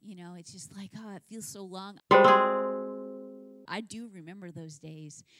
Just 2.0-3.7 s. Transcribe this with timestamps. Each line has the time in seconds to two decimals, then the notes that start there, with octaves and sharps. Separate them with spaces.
2.11 G3 G#3 F#4 C5
2.24 C4 G#4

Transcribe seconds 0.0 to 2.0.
You know, it's just like, oh, it feels so long.